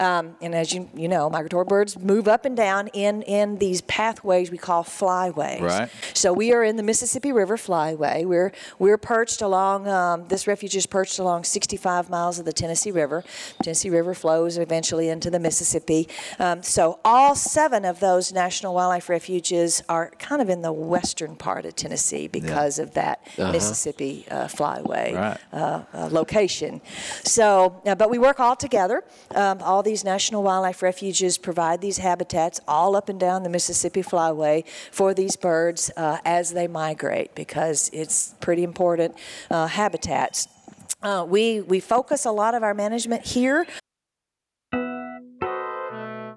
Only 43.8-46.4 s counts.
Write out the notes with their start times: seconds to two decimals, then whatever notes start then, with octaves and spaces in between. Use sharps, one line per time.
44.73 B3 E5 F#5
45.42 F#4 A4 B4 C5 D#5
45.91 B2 A3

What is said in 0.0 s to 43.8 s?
um, and as you you know, migratory birds move up and down in in these pathways we call flyways. Right. So we are in the Mississippi River Flyway. We're we're perched along. Um, this refuge is perched along 65 miles of the Tennessee River. Tennessee River flows eventually into the Mississippi. Um, so all seven of those national wildlife refuges are kind of in the western part of Tennessee because of that Mississippi uh, Flyway Right. uh, uh, location. So, uh, but we work all together. Um, all these national wildlife refuges provide these habitats all up and down the Mississippi Flyway for these birds uh, as they migrate because it's pretty important uh, habitats. Uh, we, we focus a lot of our management here